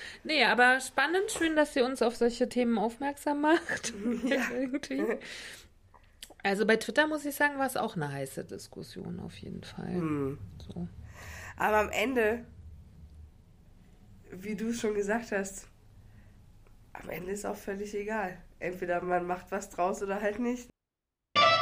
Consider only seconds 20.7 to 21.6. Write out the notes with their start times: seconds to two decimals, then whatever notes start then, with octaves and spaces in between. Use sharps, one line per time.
21.36 D5
21.41 E5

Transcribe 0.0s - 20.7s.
Nee, aber spannend, schön, dass sie uns auf solche Themen aufmerksam macht. irgendwie. Also bei Twitter muss ich sagen, war es auch eine heiße Diskussion auf jeden Fall. Hm. So. Aber am Ende, wie du es schon gesagt hast, am Ende ist auch völlig egal. Entweder man macht was draus oder halt nicht.